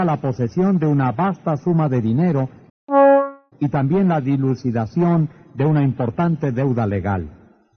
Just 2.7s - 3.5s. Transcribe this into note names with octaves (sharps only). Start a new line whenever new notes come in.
C#4